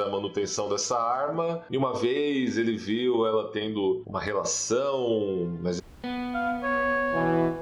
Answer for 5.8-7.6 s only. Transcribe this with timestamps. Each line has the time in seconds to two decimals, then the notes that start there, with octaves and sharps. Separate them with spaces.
6.04 B3
6.34 F5
6.63 C#5
7.13 B2 E3